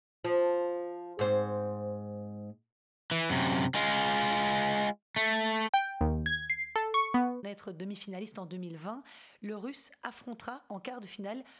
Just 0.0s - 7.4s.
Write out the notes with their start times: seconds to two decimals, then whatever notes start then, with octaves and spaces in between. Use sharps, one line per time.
0.24 F3
1.19 G#2 C4
3.11 E3
3.30 F#2 C3
3.75 G#3 F4
5.16 A3
5.74 G5
6.01 D#2
6.26 G#6
6.50 C7
6.76 A4
6.94 C#6
7.14 B3